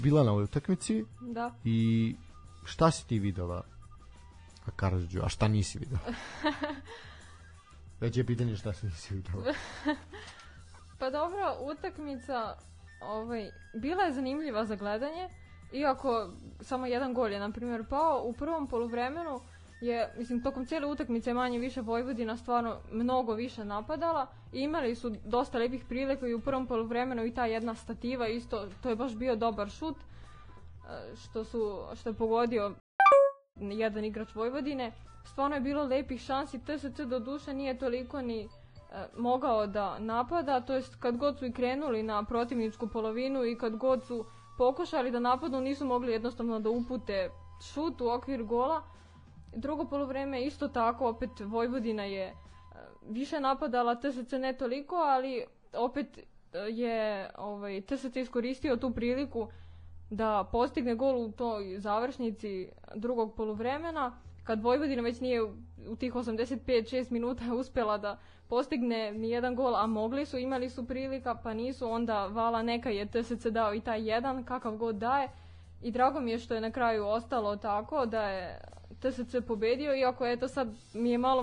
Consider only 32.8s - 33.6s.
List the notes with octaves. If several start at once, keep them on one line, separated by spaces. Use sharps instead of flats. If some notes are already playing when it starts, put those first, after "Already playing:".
G5
D6
C#5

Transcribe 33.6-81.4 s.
jedan igrač Vojvodine. Stvarno je bilo lepih šansi, TSC do duše nije toliko ni e, mogao da napada, to jest kad god su i krenuli na protivničku polovinu i kad god su pokušali da napadnu nisu mogli jednostavno da upute šut u okvir gola. Drugo polovreme isto tako, opet Vojvodina je e, više napadala, TSC ne toliko, ali opet e, je ovaj, TSC iskoristio tu priliku da postigne gol u toj završnici drugog poluvremena, kad Vojvodina već nije u tih 85-6 minuta uspela da postigne ni jedan gol, a mogli su, imali su prilika, pa nisu, onda vala neka je TSC dao i taj jedan, kakav god daje. I drago mi je što je na kraju ostalo tako da je TSC pobedio, iako eto sad mi je malo